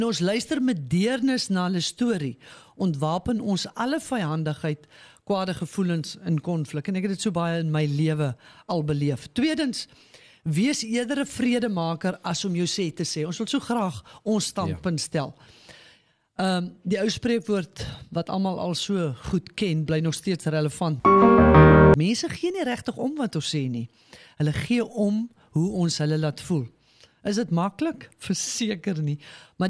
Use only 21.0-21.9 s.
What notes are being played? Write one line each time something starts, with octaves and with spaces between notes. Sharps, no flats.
G3 C#6
A#3
D#2
D#3
G3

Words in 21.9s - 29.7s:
Mense gee nie regtig om wat ons sê nie. Hulle gee om hoe ons hulle laat voel. Is dit maklik? Verseker nie. Maar